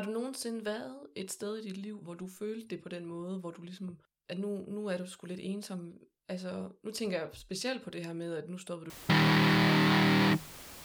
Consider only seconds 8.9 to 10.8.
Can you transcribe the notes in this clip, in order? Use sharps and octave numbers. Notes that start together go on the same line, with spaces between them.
D#3 G3